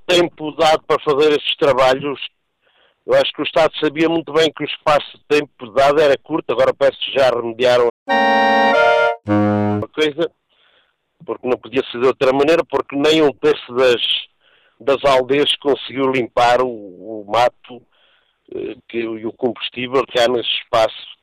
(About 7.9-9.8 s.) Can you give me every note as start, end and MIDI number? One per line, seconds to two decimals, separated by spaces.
8.08 8.71 57
8.08 8.71 58
8.08 8.71 61
8.08 8.71 79
8.08 8.71 82
8.73 9.08 70
8.73 9.08 74
8.73 9.08 75
8.73 9.08 77
9.28 9.76 44